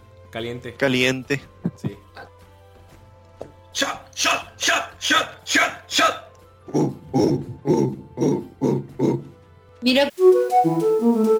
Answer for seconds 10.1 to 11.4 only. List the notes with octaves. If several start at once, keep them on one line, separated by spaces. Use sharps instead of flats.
F#4
B4
F#5
E3
A4
A#3
A3
A4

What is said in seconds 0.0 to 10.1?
Caliente. caliente. Sí. ¡Shot! ¡Shot! ¡Shot! ¡Shot! ¡Shot! ¡Shot! Miro